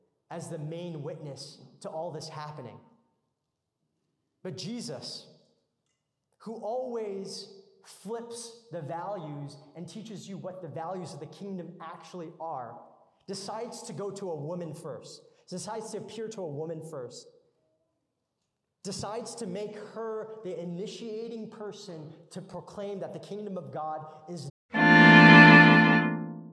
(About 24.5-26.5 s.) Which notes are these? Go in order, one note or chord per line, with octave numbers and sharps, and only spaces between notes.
E3 A3 A#3 C4 D4 F4